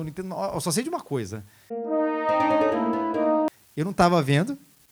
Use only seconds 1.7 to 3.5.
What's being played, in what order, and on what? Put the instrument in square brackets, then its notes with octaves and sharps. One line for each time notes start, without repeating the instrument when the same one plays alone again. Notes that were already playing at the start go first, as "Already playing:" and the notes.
Already playing: [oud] A#3
[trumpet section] D#4
[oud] C4
D4
C#4
A3
[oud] A#3 [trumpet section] E4
[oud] B3
[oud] A#3 [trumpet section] D#4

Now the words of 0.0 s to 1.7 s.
não entendo, eu só sei de uma coisa.